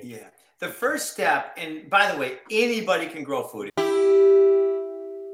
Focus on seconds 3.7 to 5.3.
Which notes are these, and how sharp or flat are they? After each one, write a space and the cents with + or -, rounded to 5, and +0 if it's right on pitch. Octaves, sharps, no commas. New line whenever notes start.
E4 +0 G4 +0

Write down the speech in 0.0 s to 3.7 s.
Yeah. The first step, and by the way, anybody can grow food.